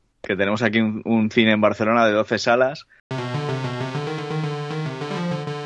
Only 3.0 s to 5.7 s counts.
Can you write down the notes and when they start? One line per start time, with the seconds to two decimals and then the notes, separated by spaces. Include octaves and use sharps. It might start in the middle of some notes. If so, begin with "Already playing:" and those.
3.11 C3
3.18 B2
3.34 D3
3.49 C3
3.64 B2
3.80 C3
3.95 D3
4.07 D#3
4.19 D3
4.31 D#3
4.43 D3
4.71 D#3
4.86 C3
5.01 D3
5.11 G3
5.17 F3
5.31 D3
5.47 D3